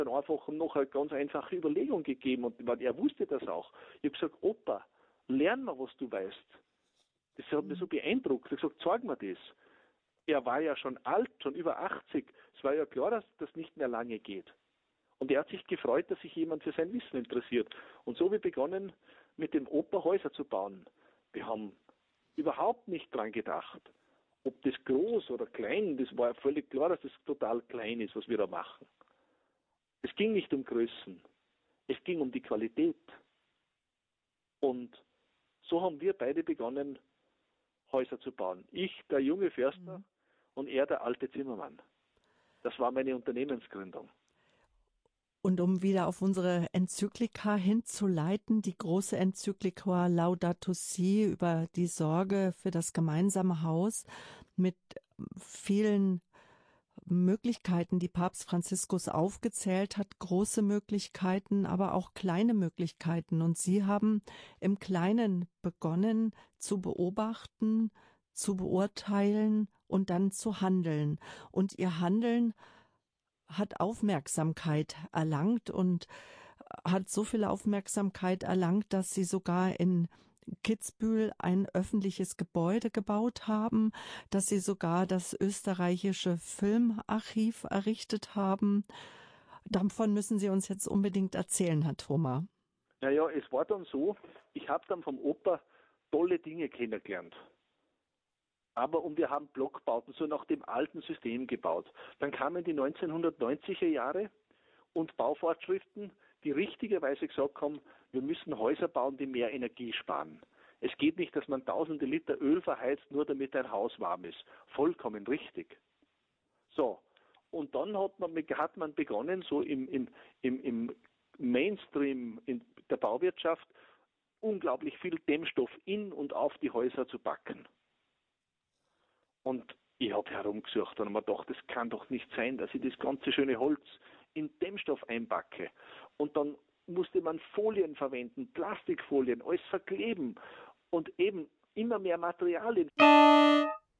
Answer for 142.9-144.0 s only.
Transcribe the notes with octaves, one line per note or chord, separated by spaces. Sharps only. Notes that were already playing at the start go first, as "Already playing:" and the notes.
D4 D#5 A5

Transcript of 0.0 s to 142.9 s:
einen einfachen, noch eine ganz einfache Überlegung gegeben und er wusste das auch. Ich habe gesagt, Opa, lern mal, was du weißt. Das hat mich so beeindruckt. Ich habe gesagt, zeig mir das. Er war ja schon alt, schon über 80. Es war ja klar, dass das nicht mehr lange geht. Und er hat sich gefreut, dass sich jemand für sein Wissen interessiert. Und so ich begonnen, mit dem Opa Häuser zu bauen. Wir haben überhaupt nicht dran gedacht, ob das groß oder klein, das war völlig klar, dass das total klein ist, was wir da machen. Es ging nicht um Größen, es ging um die Qualität. Und so haben wir beide begonnen, Häuser zu bauen. Ich, der junge Förster, mhm. Und er, der alte Zimmermann. Das war meine Unternehmensgründung. Und um wieder auf unsere Enzyklika hinzuleiten, die große Enzyklika Laudato Si über die Sorge für das gemeinsame Haus mit vielen Möglichkeiten, die Papst Franziskus aufgezählt hat, große Möglichkeiten, aber auch kleine Möglichkeiten. Und Sie haben im Kleinen begonnen zu beobachten, zu beurteilen und dann zu handeln. Und Ihr Handeln hat Aufmerksamkeit erlangt und hat so viel Aufmerksamkeit erlangt, dass sie sogar in Kitzbühel ein öffentliches Gebäude gebaut haben, dass sie sogar das österreichische Filmarchiv errichtet haben. Davon müssen Sie uns jetzt unbedingt erzählen, Herr Thoma. Naja, es war dann so, ich habe dann vom Opa tolle Dinge kennengelernt aber und wir haben Blockbauten so nach dem alten System gebaut. Dann kamen die 1990er Jahre und Bauvorschriften, die richtigerweise gesagt haben, wir müssen Häuser bauen, die mehr Energie sparen. Es geht nicht, dass man tausende Liter Öl verheizt, nur damit ein Haus warm ist. Vollkommen richtig. So, und dann hat man, hat man begonnen, so im, im, im, im Mainstream in der Bauwirtschaft unglaublich viel Dämmstoff in und auf die Häuser zu packen. Und ich habe herumgesucht und mir gedacht, das kann doch nicht sein, dass ich das ganze schöne Holz in Dämmstoff einpacke. Und dann musste man Folien verwenden, Plastikfolien, alles verkleben und eben immer mehr Materialien